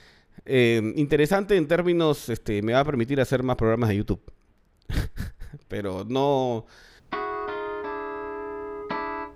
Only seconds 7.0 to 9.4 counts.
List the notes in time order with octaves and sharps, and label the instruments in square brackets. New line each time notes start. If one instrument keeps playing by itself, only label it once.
[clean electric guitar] E4 F#4 [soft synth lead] G#4
[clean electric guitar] D#4 F4
D4 E4
[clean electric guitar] D4 E4 [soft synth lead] G#4